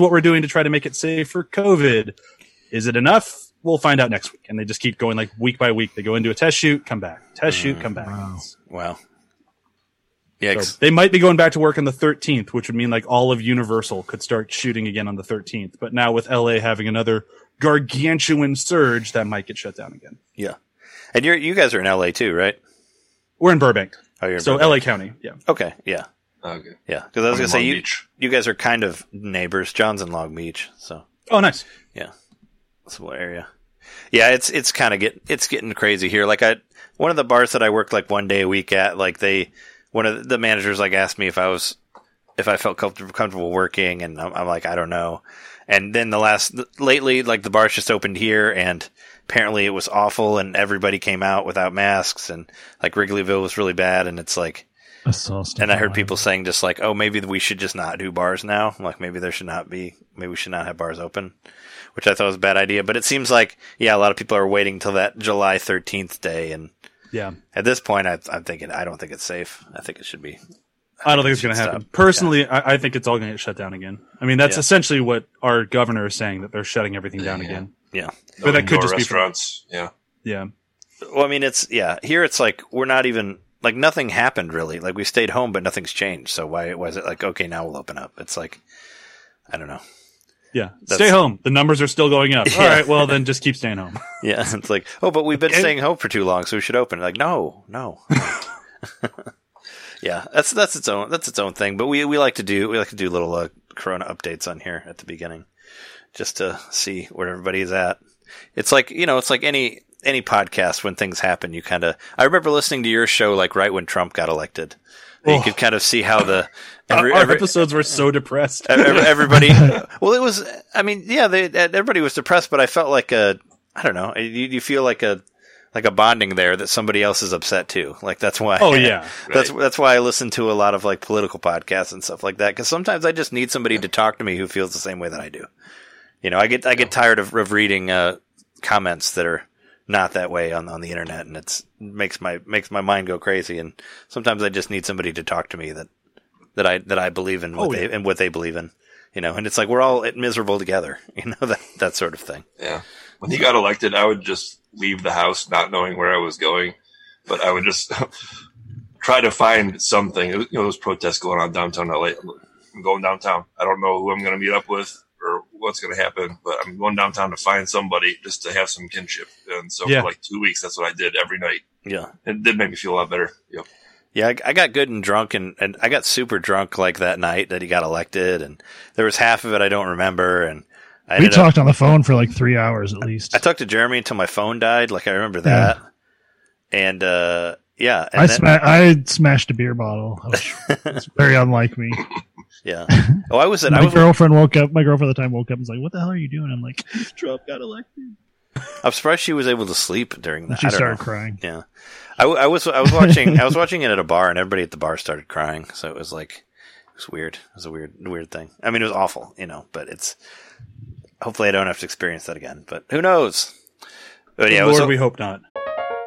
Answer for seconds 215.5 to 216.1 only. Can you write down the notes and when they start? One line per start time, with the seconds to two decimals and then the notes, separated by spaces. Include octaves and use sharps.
215.56 C#5
215.66 D#5
215.78 C#5 F5
215.90 A#4